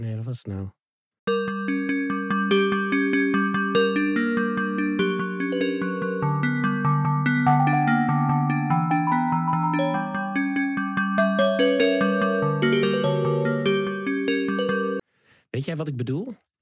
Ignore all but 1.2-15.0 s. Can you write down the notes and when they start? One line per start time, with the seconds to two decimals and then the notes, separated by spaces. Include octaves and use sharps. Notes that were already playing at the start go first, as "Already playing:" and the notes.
1.27 G3 A#4
1.48 G3
1.68 C#4
1.89 C#4
2.10 G3
2.30 G3
2.51 G3 G4
2.72 G3
2.92 C#4
3.13 C#4
3.34 G3
3.54 G3
3.75 G3 A#4
3.96 D4
4.16 A#3
4.37 G3
4.57 G3
4.78 D4
4.99 F#3 G4
5.19 F#3
5.40 C#4
5.52 B4
5.61 C#4 A#4
5.82 F#3
6.02 F#3
6.22 D3
6.43 B3
6.64 G3
6.85 D3
7.05 D3
7.26 B3
7.46 D3 F#5
7.60 G5
7.67 D4
7.73 F#5
7.87 A#3
8.09 D3
8.29 D3
8.50 D4
8.70 E3 G5
8.91 D4 G5
9.07 B5
9.11 B3 A#5
9.32 E3 A#5
9.48 B5
9.53 E3
9.63 A#5
9.73 D4
9.79 C#5
9.94 G3 G5
10.14 G3
10.36 C#4
10.56 C#4
10.77 G3
10.97 G3
11.18 G3 E5
11.39 G3 C#5
11.59 C#4 B4
11.80 C#4 A#4
12.01 G3
12.22 G3
12.42 D3
12.62 A#3 F#4
12.72 G4
12.83 G3 A#4
12.93 B4
13.04 D3 C#5
13.25 D3
13.45 A#3
13.66 G3 G4
13.87 G3
14.07 C#4
14.28 C#4 A#4
14.48 G3
14.59 B4
14.69 G3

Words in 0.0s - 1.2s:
Nee, wat was het nou?